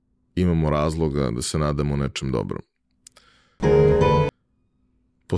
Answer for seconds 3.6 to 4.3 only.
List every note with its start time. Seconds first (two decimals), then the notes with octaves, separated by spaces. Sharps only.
3.62 D2 G#4 A#4
3.88 D2
4.01 A4 B4